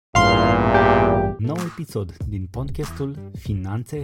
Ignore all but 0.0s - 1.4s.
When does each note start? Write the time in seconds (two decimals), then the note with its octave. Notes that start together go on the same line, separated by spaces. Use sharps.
0.15 A1 E2 G2 A#2 F5 C6
0.75 G4